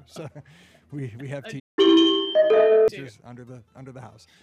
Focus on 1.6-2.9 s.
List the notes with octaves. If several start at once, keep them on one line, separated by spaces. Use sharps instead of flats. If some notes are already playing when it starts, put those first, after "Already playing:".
E4 G4 F#7 G7
G7
D#5
A4 E5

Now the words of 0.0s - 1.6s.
So we we have I do.